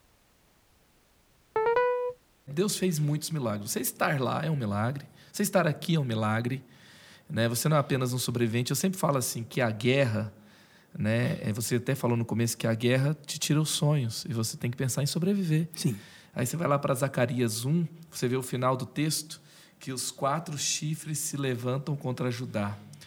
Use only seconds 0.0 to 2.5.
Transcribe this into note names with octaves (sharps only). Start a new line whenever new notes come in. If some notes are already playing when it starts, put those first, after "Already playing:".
A4
A#4
B4